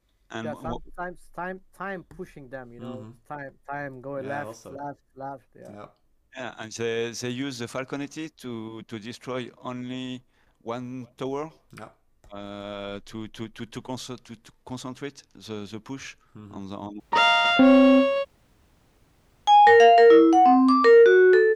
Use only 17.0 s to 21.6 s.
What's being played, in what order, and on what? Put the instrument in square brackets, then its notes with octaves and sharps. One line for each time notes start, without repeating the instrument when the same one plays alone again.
[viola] D#5 F5 [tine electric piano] A#5
[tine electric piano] C4 [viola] C#5
[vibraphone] G#5
A#4
F5
A#4
E4
F#5
C4
D6
A#4
F#4
A4